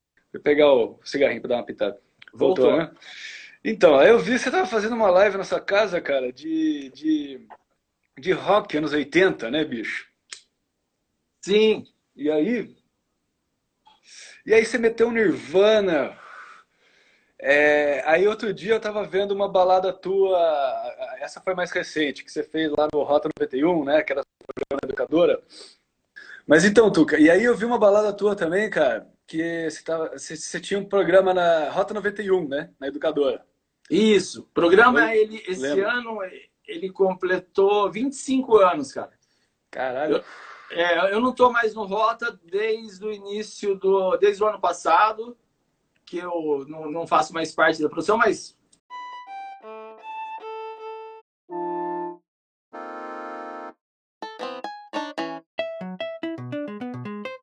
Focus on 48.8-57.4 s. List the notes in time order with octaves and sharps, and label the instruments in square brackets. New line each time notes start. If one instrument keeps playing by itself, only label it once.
[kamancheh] B5
G5
A3
A5
A4
A4
[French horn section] F3 D#4 F4 [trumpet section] A5
[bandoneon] A#3 C4 D#4 F4 A4
[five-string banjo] A4
E3 B3 C4
G#5
D4 D#4 C#5 D5
E3 C#4
[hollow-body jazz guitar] E5
F#3
E5
E4
B2
D4
G#3
B3
B2
G#3
C5